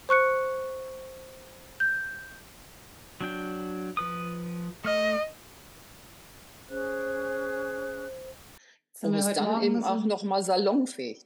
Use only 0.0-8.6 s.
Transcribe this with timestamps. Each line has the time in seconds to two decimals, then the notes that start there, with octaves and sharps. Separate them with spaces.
0.09 C5 C#6 F#6 C#7
1.80 G6
3.21 F#3 D4 G5
3.97 F3 B4 D#6
4.85 A3 D#5 F6
6.70 C#4 G#4 C5 F#6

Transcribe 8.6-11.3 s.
Um es dann eben auch nochmal salonfähig